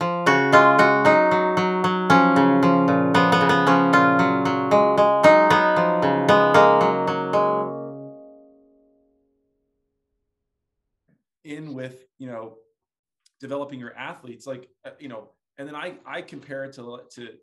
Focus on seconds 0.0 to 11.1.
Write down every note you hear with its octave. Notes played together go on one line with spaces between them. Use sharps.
F3
C#3 F#4
G#3 F4
G#3 F#4
F#3 D#4
F#3
F#3
F#3
F3 C#4
C#3
F3
A#2
F3 B3
B3
C#3
B3
F3 C#4
A#2 F4
F#3
F#3
G#3
G#3
F#3 D#4
F#3 B3
F3
C#3
G#3 B3
G#3 A#3
F#3
F#3
G#3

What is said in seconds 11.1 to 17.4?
in with you know developing your athletes, like uh, you know, and then I I compare it to to